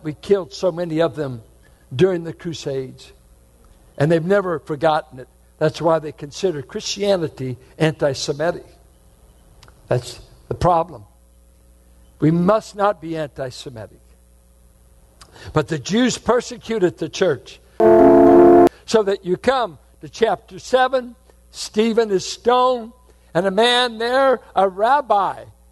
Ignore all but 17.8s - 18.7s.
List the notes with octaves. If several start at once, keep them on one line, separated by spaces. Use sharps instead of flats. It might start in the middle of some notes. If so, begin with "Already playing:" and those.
Already playing: F3 A3
C#3
F3